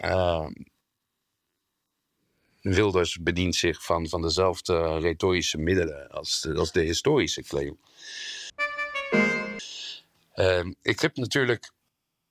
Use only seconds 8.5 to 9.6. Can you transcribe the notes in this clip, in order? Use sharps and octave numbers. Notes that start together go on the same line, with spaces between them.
D5
D5
C#5
G#3 A#3 C5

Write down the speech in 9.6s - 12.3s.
Uh, ik heb natuurlijk